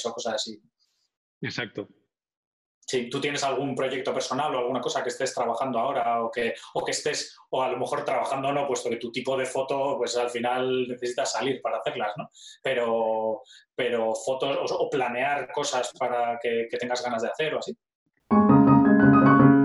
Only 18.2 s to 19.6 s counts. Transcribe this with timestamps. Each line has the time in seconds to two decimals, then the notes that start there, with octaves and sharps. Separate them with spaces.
18.31 G#3 G#5 C#6
18.49 C#3 A#5 D#6
18.67 C#3 A#5 D#6
18.85 G#3 G#6
18.99 C#3 F#6
19.13 D#6
19.22 C#3 C#6 F#6
19.39 C#3